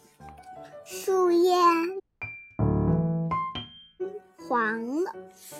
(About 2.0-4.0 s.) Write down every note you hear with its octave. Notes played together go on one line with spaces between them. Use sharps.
D7
D1
E3
C6
G7